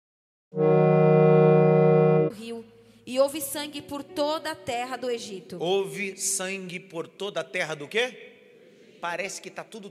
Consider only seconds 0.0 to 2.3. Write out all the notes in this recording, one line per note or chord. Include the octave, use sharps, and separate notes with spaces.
D#3 F#3